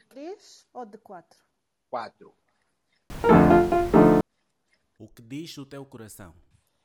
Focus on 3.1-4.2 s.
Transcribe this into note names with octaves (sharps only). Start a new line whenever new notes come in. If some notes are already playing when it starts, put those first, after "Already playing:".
A#4
F2 D3 F3 A3 A4
F4
F4
D3 F3 A3 D#4